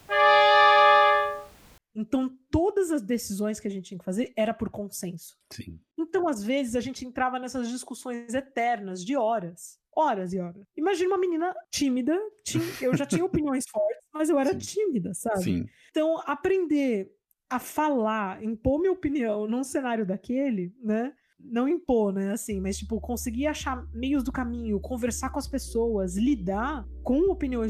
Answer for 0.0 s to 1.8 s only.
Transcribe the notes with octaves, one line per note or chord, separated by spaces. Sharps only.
G#4 D5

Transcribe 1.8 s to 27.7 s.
Então, todas as decisões que a gente tinha que fazer era por consenso. Sim. Então, às vezes, a gente entrava nessas discussões eternas, de horas. Horas e horas. Imagina uma menina tímida. Eu já tinha opiniões fortes, mas eu era Sim. tímida, sabe? Sim. Então, aprender a falar, impor minha opinião num cenário daquele, né? Não impor, né? Assim, mas tipo, conseguir achar meios do caminho, conversar com as pessoas, lidar com opiniões